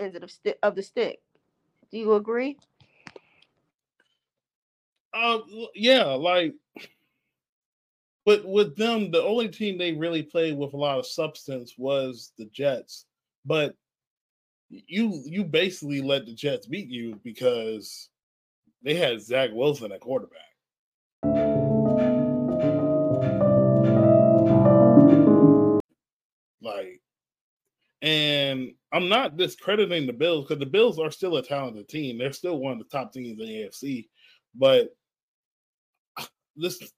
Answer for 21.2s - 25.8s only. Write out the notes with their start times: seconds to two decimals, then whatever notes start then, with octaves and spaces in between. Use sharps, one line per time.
21.23 D2 E5
21.39 A3
21.55 C#3
21.70 A3
21.85 B3 D#5
22.01 B3
22.17 D3
22.32 B3
22.48 F3 D#5
22.63 D3
22.79 C#4 D#5
22.95 F3
23.10 C3
23.26 C2
23.41 C2 D5
23.57 C3
23.72 A2
23.87 A2
23.96 D#5
24.03 A2 E5
24.18 A2
24.34 F3
24.49 C2
24.65 F3 D5
24.80 A#3
24.97 D#3
25.11 D#3
25.27 G#3
25.43 D#3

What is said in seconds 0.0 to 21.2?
ends of the stick. Of the stick, do you agree? Uh, yeah, like, but with them, the only team they really played with a lot of substance was the Jets. But you you basically let the Jets beat you because they had Zach Wilson at quarterback.